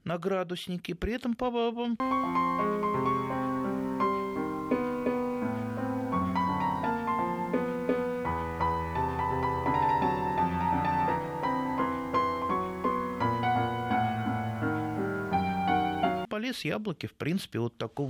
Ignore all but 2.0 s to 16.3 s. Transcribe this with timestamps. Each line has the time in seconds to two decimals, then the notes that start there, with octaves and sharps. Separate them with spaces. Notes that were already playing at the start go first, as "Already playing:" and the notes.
Already playing: C4 C6
2.11 C#6
2.23 F3
2.35 C6
2.59 G#3 C#6
2.83 C6
2.94 C3
3.06 C#6
3.30 C4
3.64 G3
4.00 G3 C6
4.36 D#3
4.71 B3
5.06 B3
5.42 A2
5.77 C4
6.12 F#2 C#6
6.36 B5
6.48 D3
6.60 A#5
6.83 A#3 A5
7.07 C6
7.19 F3
7.53 B3
7.89 B3
8.25 E2 B5
8.60 E2 B5
8.95 C3 A5
9.19 B5
9.30 C3
9.43 B5
9.66 D3 B5
9.74 A#5
9.82 A5
9.89 A#5
10.01 F#3 A5
10.38 F2 A5
10.61 A#5
10.72 D3
10.85 A5
11.08 E3 A#5
11.43 C4 B5
11.78 E3 C6
12.14 E3 C6
12.42 C6
12.49 F#3 C#6
12.84 B3 C6
13.20 A#2 B5
13.43 F#5
13.56 A#2
13.90 A2 F#5
14.26 A2
14.62 D#3
14.96 G3
15.32 F#2 G5
15.67 D#3 F#5
16.03 F#3 F5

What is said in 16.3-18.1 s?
полез яблоки, в принципе, вот в таком